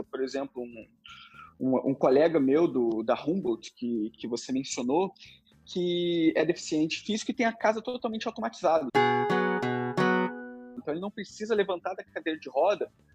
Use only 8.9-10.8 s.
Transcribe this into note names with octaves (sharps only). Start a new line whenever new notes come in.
B2 G#4
F#3 B3
B2
F#3 B3